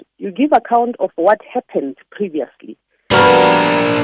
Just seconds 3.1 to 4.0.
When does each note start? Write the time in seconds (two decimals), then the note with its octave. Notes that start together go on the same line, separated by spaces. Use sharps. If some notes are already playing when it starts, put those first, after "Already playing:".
3.11 G3 A#3 B3 D4 F#4 A#4